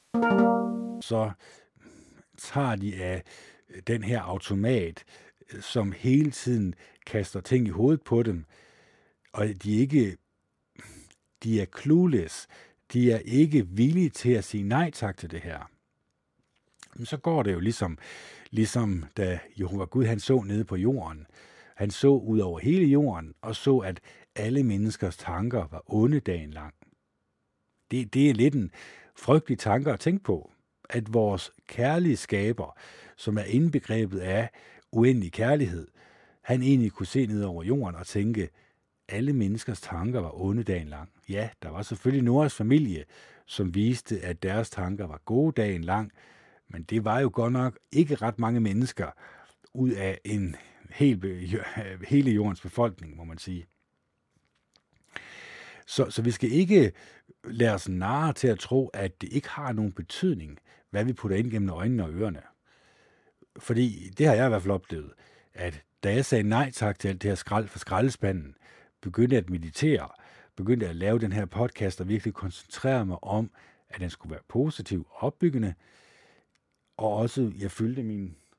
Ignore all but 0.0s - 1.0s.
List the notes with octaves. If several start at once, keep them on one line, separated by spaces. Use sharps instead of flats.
A#3
A#4
G3
A#3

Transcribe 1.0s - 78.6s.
så tager de af den her automat, som hele tiden kaster ting i hovedet på dem, og de ikke de er clueless, de er ikke villige til at sige nej tak til det her. Men så går det jo ligesom, ligesom da Jehova Gud han så nede på jorden. Han så ud over hele jorden og så, at alle menneskers tanker var onde dagen lang. Det, det er lidt en frygtelig tanke at tænke på, at vores kærlige skaber, som er indbegrebet af uendelig kærlighed, han egentlig kunne se ned over jorden og tænke, alle menneskers tanker var onde dagen lang. Ja, der var selvfølgelig Noras familie, som viste, at deres tanker var gode dagen lang, men det var jo godt nok ikke ret mange mennesker ud af en helt, hele jordens befolkning, må man sige. Så, så vi skal ikke lade os narre til at tro, at det ikke har nogen betydning, hvad vi putter ind gennem øjnene og ørerne. Fordi det har jeg i hvert fald oplevet, at da jeg sagde nej tak til alt det her skrald for skraldespanden, begyndte at meditere, begyndte at lave den her podcast og virkelig koncentrere mig om, at den skulle være positiv og opbyggende, og også jeg fyldte min,